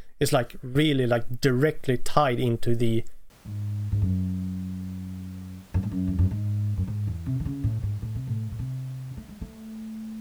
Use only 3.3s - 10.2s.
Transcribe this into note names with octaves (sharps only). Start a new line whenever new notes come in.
G#2
G#2
F#2
F#2
G#2
F#2
E2
F#2
G#2
F#2
G#2
E2
C3
D#3
C#3
A2
G#2
A2
C3
A2
A2
C3
A3
G#3
A3